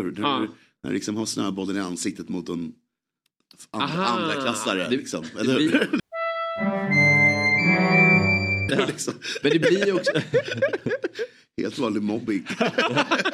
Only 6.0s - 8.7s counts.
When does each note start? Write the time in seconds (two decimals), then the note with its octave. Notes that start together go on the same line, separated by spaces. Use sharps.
6.12 E5
6.58 G3
6.91 G#2 D3 C7
7.57 E3 F#3 G3 D7
8.16 G2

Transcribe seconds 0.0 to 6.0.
hur? Du, när du liksom har snöbollen i ansiktet mot en andra, Aha. andra klassare. Det- liksom, det eller blir-